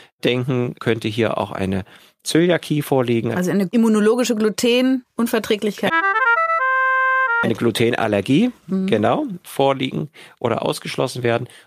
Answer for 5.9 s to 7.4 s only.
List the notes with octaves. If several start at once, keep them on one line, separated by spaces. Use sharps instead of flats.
E4
G4
A4
C5
A#4
E5
E5
C5
A#4